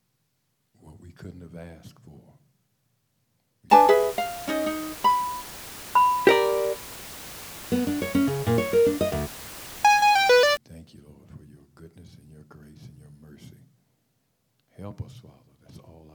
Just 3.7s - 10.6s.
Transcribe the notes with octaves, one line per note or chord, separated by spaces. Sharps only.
D4 B4 G#5 A5
G#4 B4 E5
F5
C#4 D#4 D#5
D#4
B5
B5
G4 A#4 D5
B3
D4
C#5
C#4
C#3
A#2
C#5
A#4
D4
D#5
D2
G#5
G#5
G5
B4
D5